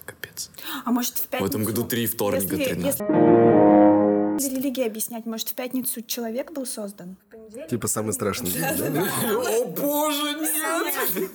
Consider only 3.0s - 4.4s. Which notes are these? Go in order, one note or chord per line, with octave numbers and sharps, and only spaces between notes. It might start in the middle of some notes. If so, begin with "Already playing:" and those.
Already playing: G#3
D#3
A#2 F3
F3
D#3
G#3
G#2 F3